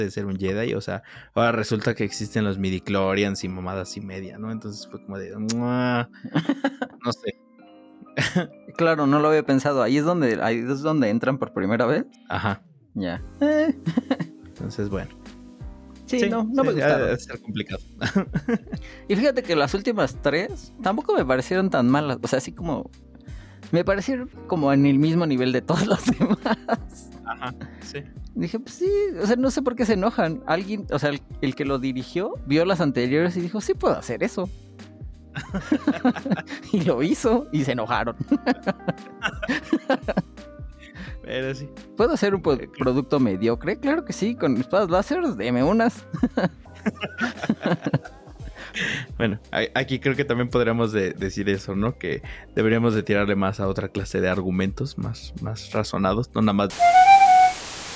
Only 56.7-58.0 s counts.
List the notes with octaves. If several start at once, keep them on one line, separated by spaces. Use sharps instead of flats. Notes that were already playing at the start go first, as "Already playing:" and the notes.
F5
F#5
G5
G5
F#5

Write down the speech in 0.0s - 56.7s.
De ser un Jedi. O sea, ahora resulta que existen los midichlorians y mamadas y media, ¿no? Entonces fue como de... "Mua". No sé. Claro, no lo había pensado. Ahí es donde, ahí es donde entran por primera vez. Ajá. Ya. Eh, Entonces, bueno. sí, no, no me sí, gustaron. de ser complicado. Y fíjate que las últimas tres tampoco me parecieron tan malas. O sea, así como. Me parecieron como en el mismo nivel de todas las demás. Ajá. Sí. Dije, pues sí, o sea, no sé por qué se enojan. Alguien, o sea, el, el que lo dirigió vio las anteriores y dijo, sí puedo hacer eso. y lo hizo y se enojaron. Pero sí. ¿Puedo hacer un pro- producto mediocre? Claro que sí, con espadas láser, deme unas. Bueno, aquí creo que también podríamos de- decir eso, ¿no? Que deberíamos de tirarle más a otra clase de argumentos más, más razonados, no nada más